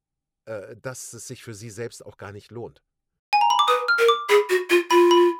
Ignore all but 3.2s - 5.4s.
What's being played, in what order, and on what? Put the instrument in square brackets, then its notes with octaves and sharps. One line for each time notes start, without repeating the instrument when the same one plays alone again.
[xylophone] G#5
A#5
B5
D6
[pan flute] B4 [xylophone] D#6
[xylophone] F6
[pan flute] A#4
[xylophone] D6
[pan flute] G#4 [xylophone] B5
[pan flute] F#4
F4
[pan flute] F4 [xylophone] B5
[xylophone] B5